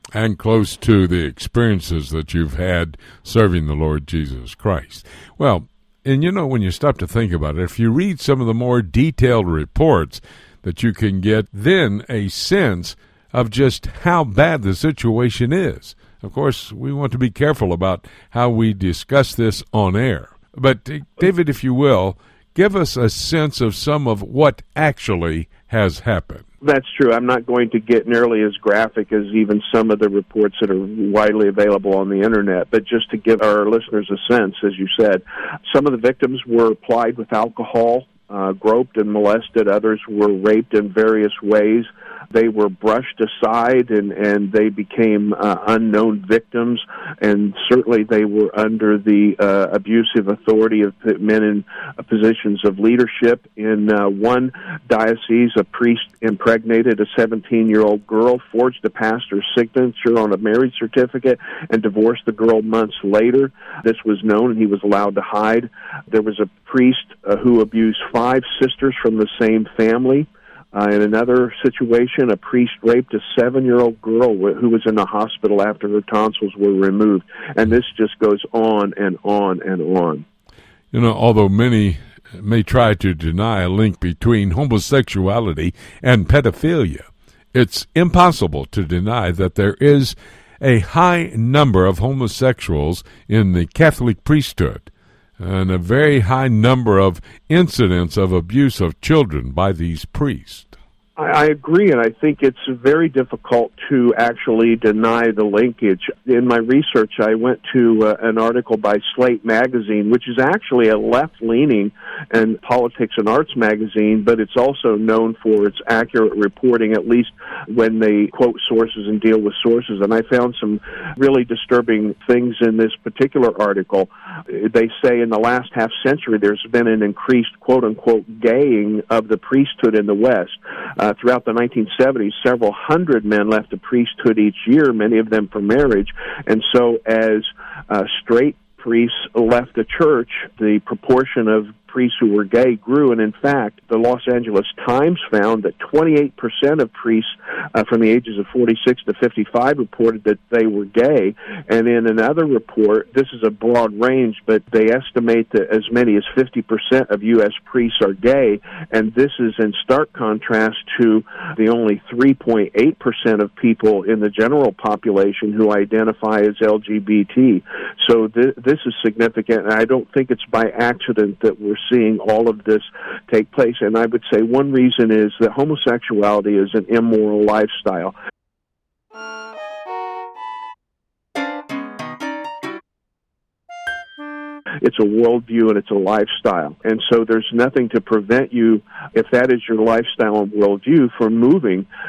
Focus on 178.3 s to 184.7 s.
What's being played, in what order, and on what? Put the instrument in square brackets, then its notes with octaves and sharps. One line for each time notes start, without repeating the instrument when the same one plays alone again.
[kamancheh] A3 F6
D#5 G#5
F#4 A#4
A5 B5
[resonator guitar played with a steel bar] C#4 D4 B4 C5 D5 F5
G#3 B3 C#4
B2 D#3 B3 D#5
C#4 D#4 D5
A#5
G3 E4 F#4
[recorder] F5
[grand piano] G6
[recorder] D4